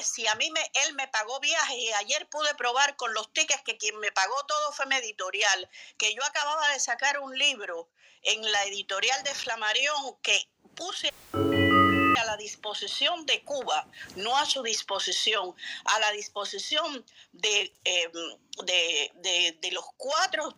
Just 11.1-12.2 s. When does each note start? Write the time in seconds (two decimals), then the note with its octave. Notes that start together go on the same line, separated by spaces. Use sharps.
11.34 A2 C#3 E6
11.52 F#2 A2 B6 D#7 F#7
11.71 F#2 D#6
11.89 F#2 A6 E7